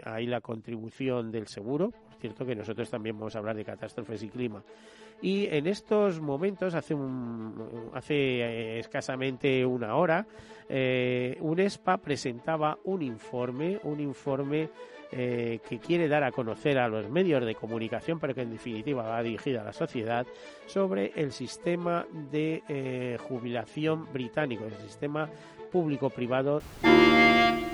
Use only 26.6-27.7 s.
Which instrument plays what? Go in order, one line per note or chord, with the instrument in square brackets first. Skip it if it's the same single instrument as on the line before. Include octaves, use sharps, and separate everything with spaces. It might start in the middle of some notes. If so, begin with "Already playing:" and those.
[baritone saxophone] D#2 [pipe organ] A#3 F5 [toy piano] E4 F4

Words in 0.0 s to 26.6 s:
ahí la contribución del seguro. Cierto que nosotros también vamos a hablar de catástrofes y clima. Y en estos momentos, hace, un, hace eh, escasamente una hora, eh, UNESPA presentaba un informe, un informe eh, que quiere dar a conocer a los medios de comunicación, pero que en definitiva va dirigida a la sociedad, sobre el sistema de eh, jubilación británico, el sistema público-privado